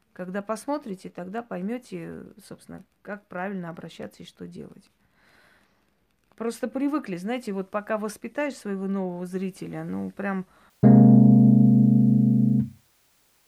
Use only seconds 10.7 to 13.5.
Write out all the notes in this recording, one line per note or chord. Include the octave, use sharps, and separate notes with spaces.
C3 G#3 A#3 C4